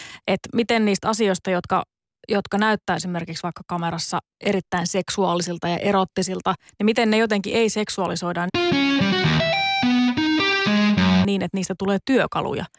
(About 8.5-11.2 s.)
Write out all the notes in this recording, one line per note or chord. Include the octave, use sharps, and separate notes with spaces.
F4
C#4
G3
F#4
D#2
E5
G5
B3
D#4
G4
G#3
F#2